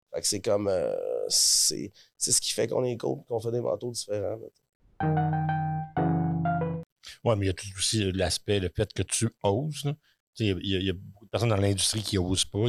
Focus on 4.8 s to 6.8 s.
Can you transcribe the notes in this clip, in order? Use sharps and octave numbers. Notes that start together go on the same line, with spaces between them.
F#2 D#3 G5
F#5
G5
G5
F#2 C#3 E3 F#5
F5
B4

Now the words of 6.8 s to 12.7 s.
Oui, mais il y a tout aussi euh, l'aspect, le fait que tu oses. Il y, a, il y a beaucoup de personnes dans l'industrie qui n'osent pas.